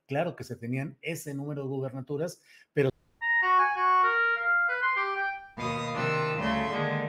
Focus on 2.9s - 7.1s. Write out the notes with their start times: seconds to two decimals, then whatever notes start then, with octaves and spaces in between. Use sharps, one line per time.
3.22 A#5
3.42 F#4
3.59 G#5
3.76 F#4
4.03 A#4
4.36 F5
4.69 B4
4.82 C6
4.96 G4
5.16 G5
5.56 D#2 B2 F5 D#6
5.94 C3 D#3 D4 F4 E6
6.38 D2 C#3 G3 A3 E5 C6
6.70 A#2 D3 D#3 G#3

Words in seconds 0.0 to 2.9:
claro que se tenían ese número de gubernaturas, pero